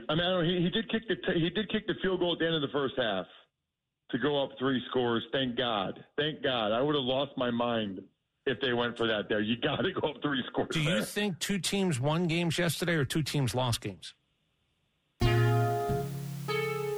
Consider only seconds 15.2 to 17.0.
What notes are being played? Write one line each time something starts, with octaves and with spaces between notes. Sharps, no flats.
A#2 G#3 C4 F4
C#3 F3
G#4 A4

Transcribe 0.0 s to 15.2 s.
I mean, I he, he, did kick the he did kick the field goal at the end of the first half to go up three scores. Thank God. Thank God. I would have lost my mind if they went for that. There, you got to go up three scores. Do there. you think two teams won games yesterday, or two teams lost games?